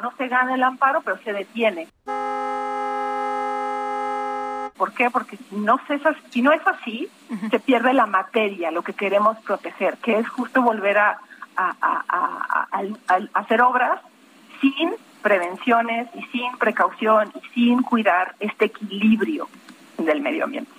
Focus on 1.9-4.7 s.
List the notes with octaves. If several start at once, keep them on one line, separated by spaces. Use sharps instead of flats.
C4 G#4